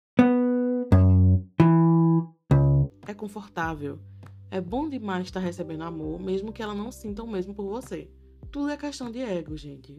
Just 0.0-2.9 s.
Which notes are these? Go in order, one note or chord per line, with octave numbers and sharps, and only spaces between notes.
B3
F#2
E3
C#2